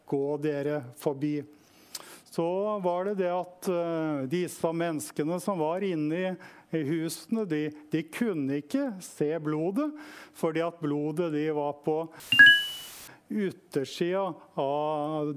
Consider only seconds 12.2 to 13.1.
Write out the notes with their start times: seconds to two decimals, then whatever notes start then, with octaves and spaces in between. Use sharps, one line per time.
12.32 F7
12.39 G#6
12.46 F#7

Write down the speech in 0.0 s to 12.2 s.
gå dere forbi så var det det at uh, disse menneskene som var inne i i husene. De, de, kunne ikke se blodet, fordi at blodet de var på